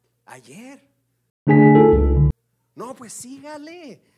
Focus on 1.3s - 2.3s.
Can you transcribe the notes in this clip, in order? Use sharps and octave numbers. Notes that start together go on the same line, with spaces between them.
D3 A3 D4 G#4 G#5 B6
D#4 F4 A4
C#2
D3